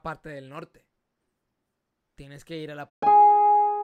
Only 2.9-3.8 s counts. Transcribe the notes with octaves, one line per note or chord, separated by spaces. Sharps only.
G#4 G#5